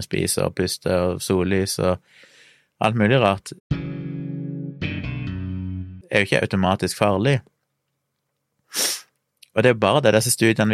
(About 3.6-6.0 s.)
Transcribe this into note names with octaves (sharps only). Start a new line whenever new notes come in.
C#3 E3 F#3
F#2 A#2 D3 D#3
B1 D3
F#2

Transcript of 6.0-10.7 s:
er jo ikke automatisk farlig. Og det er bare det disse studiene